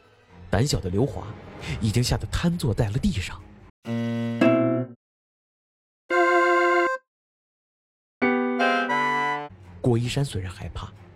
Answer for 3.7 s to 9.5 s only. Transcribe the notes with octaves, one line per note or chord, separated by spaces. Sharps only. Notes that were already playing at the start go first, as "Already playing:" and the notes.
A#2
B2 C4 E4
F4 C5 F5
B3 G4 C#7
G#3 C4 F5
D3 B5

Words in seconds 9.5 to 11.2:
郭一山虽然害怕，